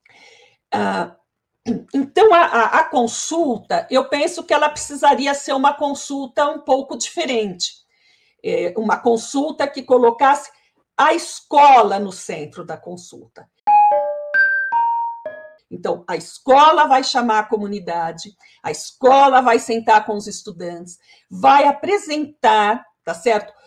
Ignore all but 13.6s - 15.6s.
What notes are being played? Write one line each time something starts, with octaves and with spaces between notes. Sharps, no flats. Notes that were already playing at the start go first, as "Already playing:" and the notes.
G#5
D5
G6
A#5
D#5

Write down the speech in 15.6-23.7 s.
Então, a escola vai chamar a comunidade, a escola vai sentar com os estudantes, vai apresentar, tá certo?